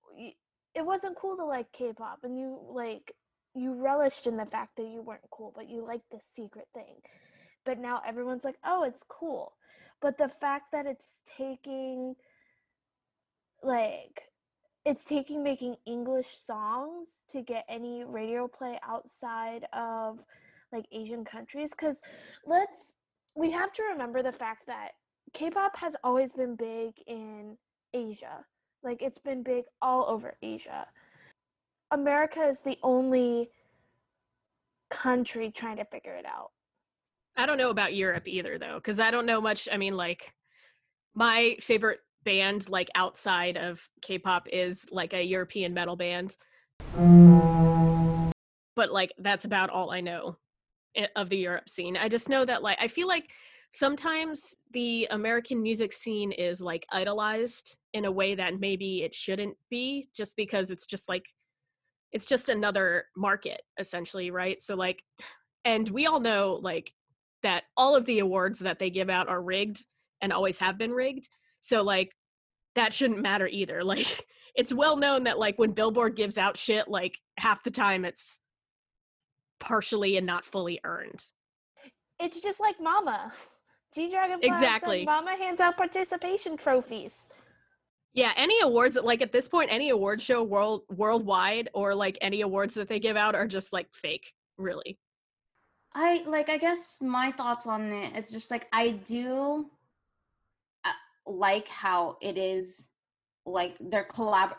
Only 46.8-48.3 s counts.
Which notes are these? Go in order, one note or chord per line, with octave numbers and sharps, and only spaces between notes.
F3
E3